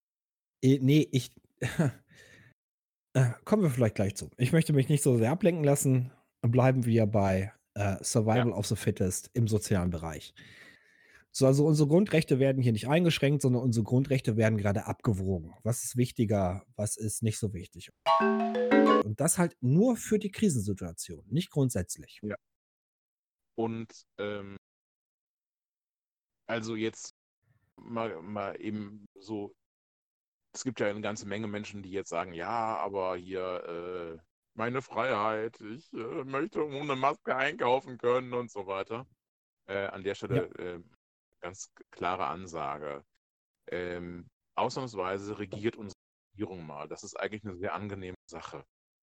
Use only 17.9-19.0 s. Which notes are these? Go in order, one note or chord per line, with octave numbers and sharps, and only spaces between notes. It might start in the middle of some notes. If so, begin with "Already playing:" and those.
E5 G#5 A#5 C#6
A3 G4
F5
B4
A3 C#4 D4 G4 A4 C#5
G#4 B4 D#5 C6 C#6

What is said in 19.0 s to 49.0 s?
Und das halt nur für die Krisensituation, nicht grundsätzlich. Und ähm, also jetzt mal, mal eben so, es gibt ja eine ganze Menge Menschen, die jetzt sagen, ja, aber hier äh, meine Freiheit, ich äh, möchte ohne Maske einkaufen können und so weiter. Äh, an der Stelle äh, ganz klare Ansage. Ähm, ausnahmsweise regiert unsere Regierung mal. Das ist eigentlich eine sehr angenehme Sache.